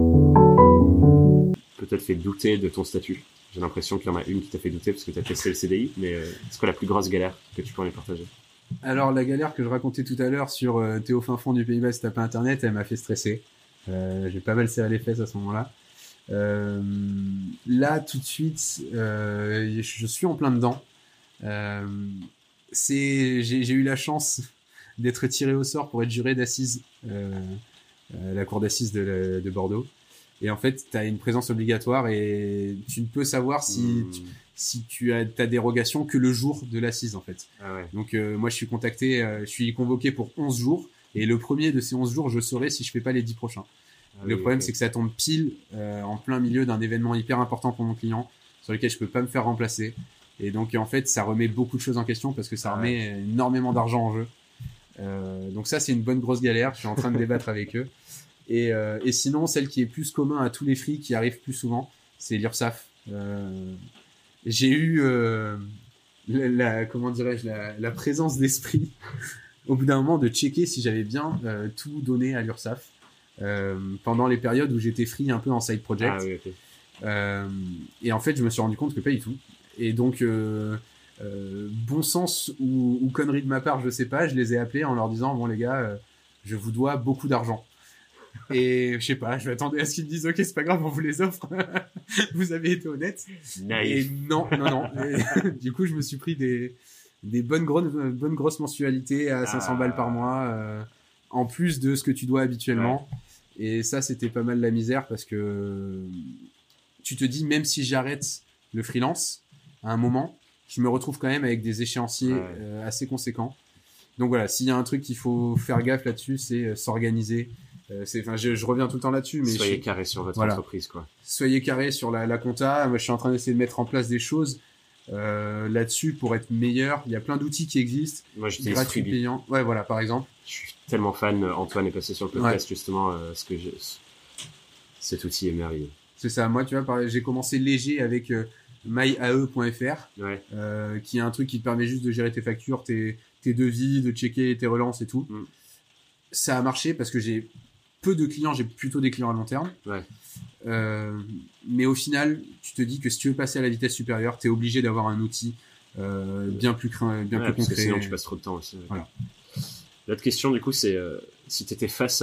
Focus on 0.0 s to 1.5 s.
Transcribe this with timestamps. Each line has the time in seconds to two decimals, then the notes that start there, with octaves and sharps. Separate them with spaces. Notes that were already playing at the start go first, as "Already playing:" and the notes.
Already playing: E2
0.13 D3
0.36 F#3 A4 A5
0.57 E2 B4 B5
0.80 F#2
1.02 D3
1.24 F#3